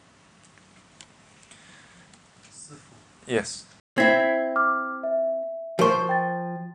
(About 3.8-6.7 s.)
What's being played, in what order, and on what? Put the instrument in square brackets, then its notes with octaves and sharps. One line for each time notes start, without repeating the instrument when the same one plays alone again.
[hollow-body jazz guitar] C4 E4 [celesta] G#6 B6 C7
[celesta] D6 F6
E5
[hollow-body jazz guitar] F3 C5 [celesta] F#4 A#4 C#6
[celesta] G5 A6